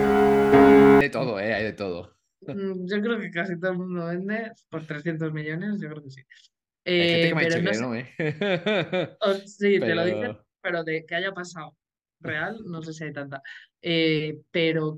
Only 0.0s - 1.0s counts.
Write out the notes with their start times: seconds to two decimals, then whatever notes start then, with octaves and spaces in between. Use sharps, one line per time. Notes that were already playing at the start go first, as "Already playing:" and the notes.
Already playing: C#2 C#3 G#3 F#5
0.52 C#2 C#3 G#3